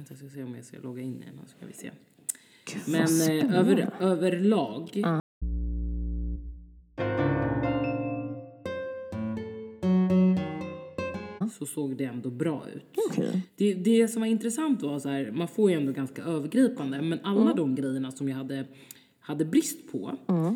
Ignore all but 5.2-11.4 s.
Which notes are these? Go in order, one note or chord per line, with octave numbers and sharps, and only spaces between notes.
A#1
G#1 C4 F4 A#4 C5 F#5
C#2 D4 E4 F#5
A#2
C5 F5
E7
C5
A2
A4
F#3
F#3
D#3
C5
C5
G#3